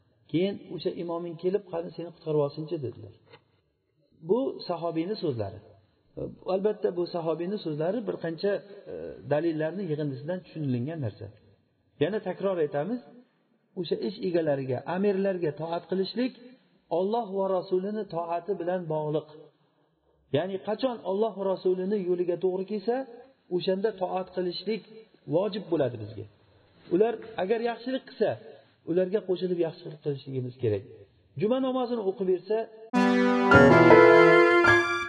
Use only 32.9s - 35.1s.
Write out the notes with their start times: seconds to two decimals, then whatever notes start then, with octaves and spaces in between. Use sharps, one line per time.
32.93 G3 B3
33.51 E1 C#3 F6
33.70 B2 E3 E4 F4
33.90 A4 B4
34.64 D6 F6 G#6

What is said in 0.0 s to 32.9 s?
Keyin o'sha imoming kelib qani seni qutqarib olsinchi dedilar. Bu sahobiyni so'zlari. Albatta bu sahobiyni so'zlari bir qancha e, dalillarni yig'indisidan tushunilingan narsa. Yana takror aytamiz o'sha ish egalariga amirlarga toat qilishlik olloh va rasulini toati bilan bog'liq. Ya'ni qachon olloh rasulini yo'liga to'g'ri kelsa o'shanda toat qilishlik vojib bo'ladi bizga. Ular agar yaxshilik qilsa ularga qo'shilib yaxshilik qilishligimiz kerak. Juma namozini o'qib bersa